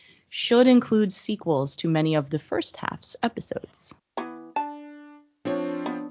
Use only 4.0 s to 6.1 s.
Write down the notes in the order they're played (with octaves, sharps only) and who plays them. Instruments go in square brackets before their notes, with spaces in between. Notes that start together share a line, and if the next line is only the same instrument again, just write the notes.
[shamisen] E3 B3
[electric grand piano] D4 [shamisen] A5
[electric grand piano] F3 C4 F4 [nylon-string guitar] D4 C#5
[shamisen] B3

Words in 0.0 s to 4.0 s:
should include sequels to many of the first half's episodes.